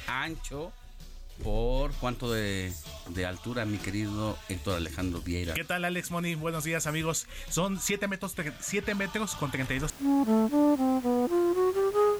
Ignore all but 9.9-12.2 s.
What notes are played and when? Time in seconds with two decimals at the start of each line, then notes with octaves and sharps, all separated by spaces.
10.00 C#4
10.26 A3
10.51 D4
10.78 C4
11.03 B3
11.29 F4
11.55 F#4
11.74 G4
11.93 G#4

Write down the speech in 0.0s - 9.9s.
ancho por cuánto de de altura, mi querido Héctor Alejandro Vieira. ¿Qué tal, Alex Moni? Buenos días, amigos. Son 7 metros, 7 metros con 32